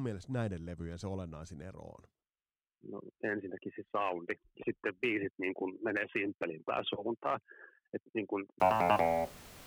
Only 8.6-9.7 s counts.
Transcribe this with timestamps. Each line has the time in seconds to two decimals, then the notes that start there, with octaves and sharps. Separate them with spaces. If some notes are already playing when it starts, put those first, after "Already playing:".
8.61 F#2
8.71 A2
8.80 F2
8.90 G#2
8.99 E2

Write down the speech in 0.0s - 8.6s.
mielestä näiden levyjen se olennaisin ero on? No, ensinnäkin se soundi. Sitten biisit niin kuin menee simpelimpään suuntaan. Et niin kuin,